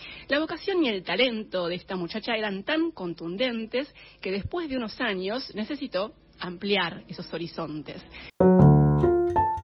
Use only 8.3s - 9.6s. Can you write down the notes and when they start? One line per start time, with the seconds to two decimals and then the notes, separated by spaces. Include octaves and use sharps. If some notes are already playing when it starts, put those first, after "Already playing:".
8.40 F#3
8.59 D2
9.03 F4
9.36 A5